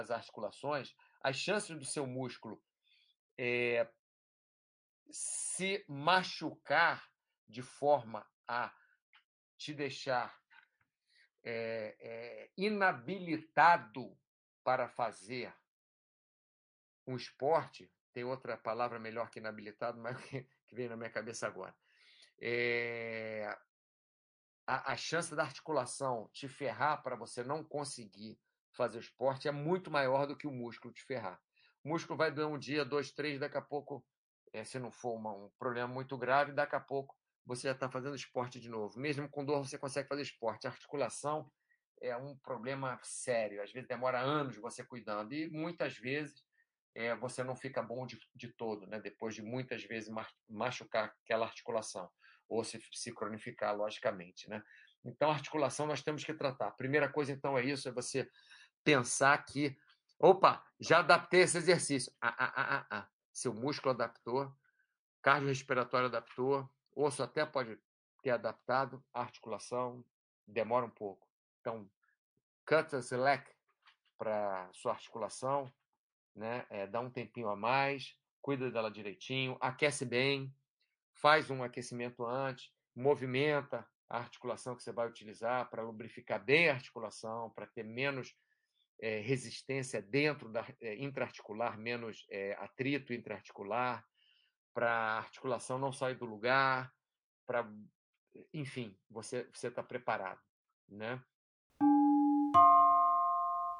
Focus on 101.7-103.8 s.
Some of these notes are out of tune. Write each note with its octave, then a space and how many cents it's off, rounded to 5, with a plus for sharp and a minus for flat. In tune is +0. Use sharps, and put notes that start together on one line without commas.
D4 -10 G#5 -5
F5 +0 C6 +25 D#6 -35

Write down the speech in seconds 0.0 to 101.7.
as articulações, as chances do seu músculo é, se machucar de forma a te deixar é, é, inabilitado para fazer um esporte, tem outra palavra melhor que inabilitado, mas que, que na minha cabeça agora. É, a, a chance da articulação te ferrar para você não conseguir fazer o esporte é muito maior do que o músculo te ferrar. O músculo vai doer um dia, dois, três, daqui a pouco é, se não for uma, um problema muito grave, daqui a pouco você já está fazendo esporte de novo. Mesmo com dor, você consegue fazer esporte. A articulação é um problema sério. Às vezes demora anos você cuidando. E muitas vezes é, você não fica bom de, de todo, né? depois de muitas vezes machucar aquela articulação. Ou se, se cronificar, logicamente. Né? Então, a articulação nós temos que tratar. A primeira coisa, então, é isso: é você pensar que. Opa, já adaptei esse exercício. Ah, ah, ah, ah, ah seu músculo adaptou, cardiorrespiratório adaptou, osso até pode ter adaptado, articulação demora um pouco. Então, cut a slack para sua articulação, né? É, dá um tempinho a mais, cuida dela direitinho, aquece bem, faz um aquecimento antes, movimenta a articulação que você vai utilizar para lubrificar bem a articulação, para ter menos é, resistência dentro da é, intraarticular, menos é, atrito intraarticular, para a articulação não sair do lugar, para, enfim, você você está preparado, né?